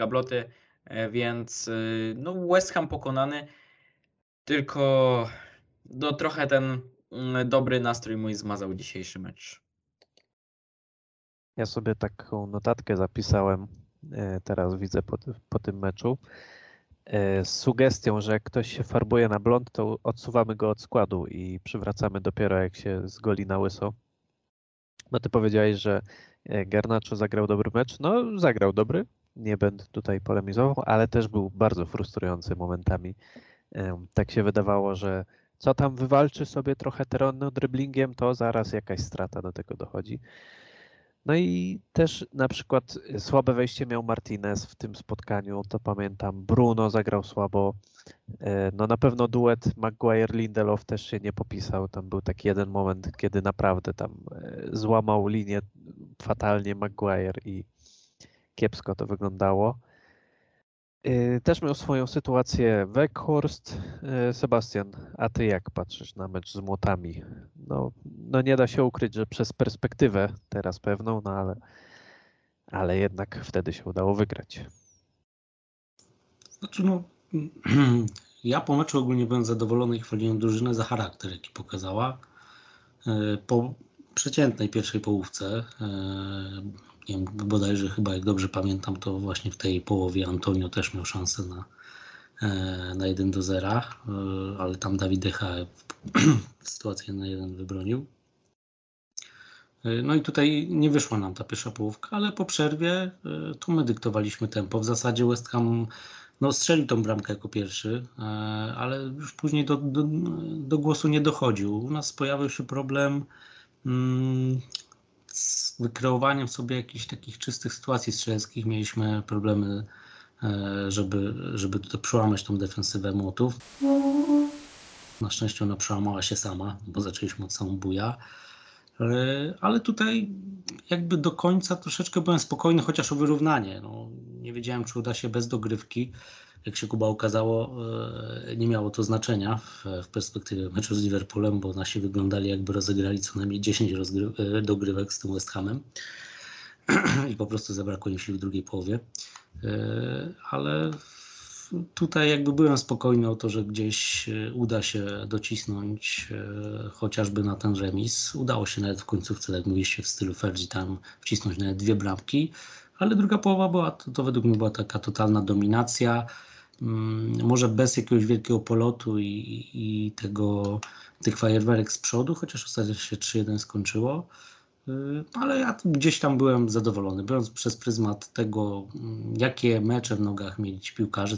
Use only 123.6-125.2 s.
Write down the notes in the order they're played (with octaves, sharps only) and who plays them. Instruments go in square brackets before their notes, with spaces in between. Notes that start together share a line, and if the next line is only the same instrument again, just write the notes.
[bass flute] C#4
C#4
D4
E4
D4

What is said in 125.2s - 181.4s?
Na szczęście ona przełamała się sama, bo zaczęliśmy od samobuja. E, Ale tutaj jakby do końca troszeczkę byłem spokojny, chociaż o wyrównanie. No, nie wiedziałem, czy uda się bez dogrywki. Jak się Kuba okazało, e, nie miało to znaczenia w, perspektywie meczu z Liverpoolem, bo nasi wyglądali jakby rozegrali co najmniej 10 rozgry- e, dogrywek z tym West Hamem i po prostu zabrakło im sił w drugiej połowie. E, Ale tutaj jakby byłem spokojny o to, że gdzieś e, uda się docisnąć e, chociażby na ten remis. Udało się nawet w końcówce, tak jak mówiliście, w stylu Fergie tam wcisnąć nawet dwie bramki, ale druga połowa była, to, to według mnie była taka totalna dominacja. Mm, Może bez jakiegoś wielkiego polotu i, i tego, tych fajerwerek z przodu, chociaż ostatecznie się 3-1 skończyło. Y, Ale ja gdzieś tam byłem zadowolony, biorąc przez pryzmat tego, mm, jakie mecze w nogach mieli ci piłkarze.